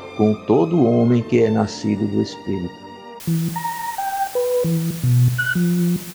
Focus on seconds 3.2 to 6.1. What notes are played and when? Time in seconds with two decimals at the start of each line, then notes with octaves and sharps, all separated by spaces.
3.27 E3
3.56 A#5
3.98 G5
4.35 B4
4.64 E3
5.03 B2
5.38 F#6
5.55 F3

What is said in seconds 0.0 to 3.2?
com todo homem que é nascido do Espírito.